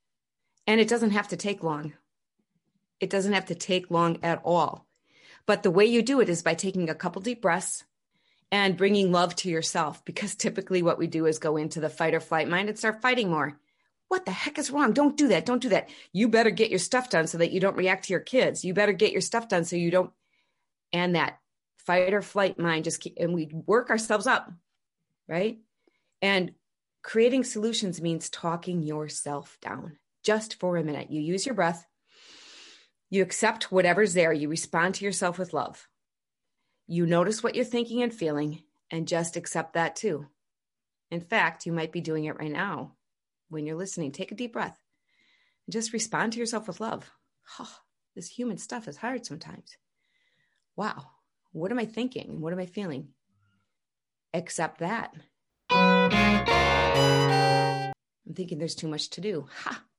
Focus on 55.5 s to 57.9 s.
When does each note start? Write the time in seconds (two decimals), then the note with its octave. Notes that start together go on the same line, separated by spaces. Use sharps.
55.71 F#3 B4
56.12 B1 G#3 F4 C#5
56.48 C#2 F4 A#4 C#5
56.94 C#3 B5
57.29 G4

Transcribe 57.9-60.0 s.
I'm thinking there's too much to do. Ha,